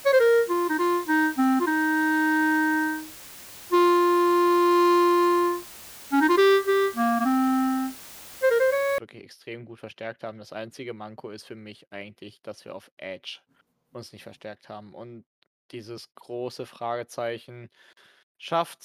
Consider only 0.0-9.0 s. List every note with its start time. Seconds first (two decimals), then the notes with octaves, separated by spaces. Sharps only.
0.06 C#5
0.13 C5
0.20 A#4
0.49 F4
0.70 D#4
0.79 F4
1.08 D#4
1.38 C4
1.60 F4
1.67 D#4
3.73 F4
6.12 C#4
6.21 D#4
6.29 F4
6.38 G4
6.67 G4
6.96 A#3
7.20 A#3
7.26 C4
8.43 C5
8.51 A#4
8.60 C5
8.72 C#5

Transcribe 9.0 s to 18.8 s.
wirklich extrem gut verstärkt haben. Das einzige Manko ist für mich eigentlich, dass wir auf Edge uns nicht verstärkt haben. Und dieses große Fragezeichen, schafft